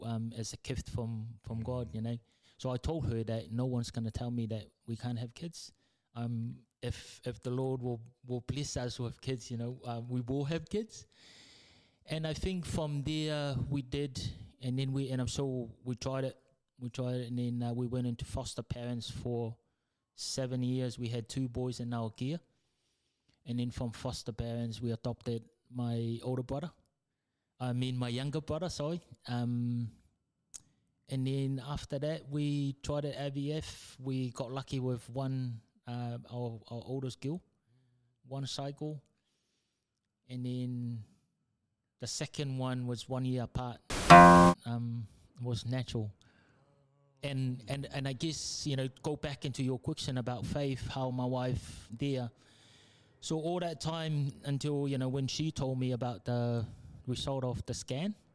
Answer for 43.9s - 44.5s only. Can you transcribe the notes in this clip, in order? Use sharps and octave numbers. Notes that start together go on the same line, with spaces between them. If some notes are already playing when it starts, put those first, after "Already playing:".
F2